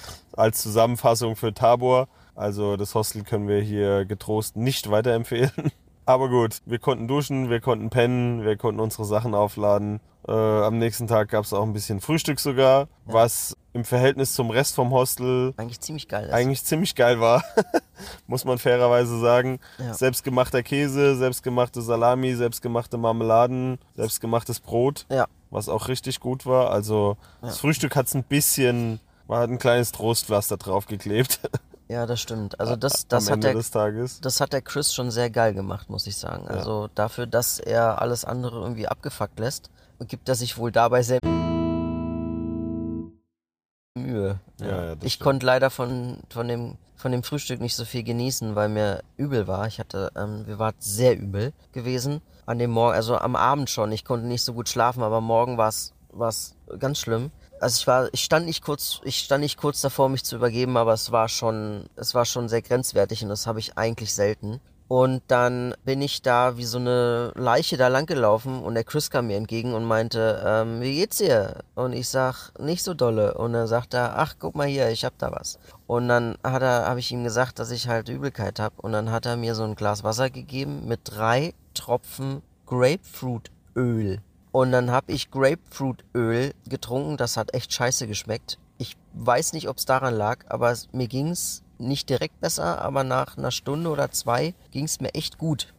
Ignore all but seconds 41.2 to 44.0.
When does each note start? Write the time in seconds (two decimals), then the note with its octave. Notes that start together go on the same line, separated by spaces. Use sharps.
41.23 E2 A2 E4